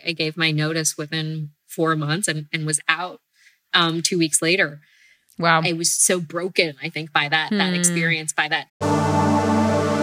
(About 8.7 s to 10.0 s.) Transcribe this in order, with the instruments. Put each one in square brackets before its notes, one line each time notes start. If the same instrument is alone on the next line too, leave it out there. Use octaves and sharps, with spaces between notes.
[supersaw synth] G2 D#3 A3 D4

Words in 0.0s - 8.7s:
I gave my notice within four months and, and was out um, two weeks later. Wow. I was so broken, I think, by that that Hmm. experience, by that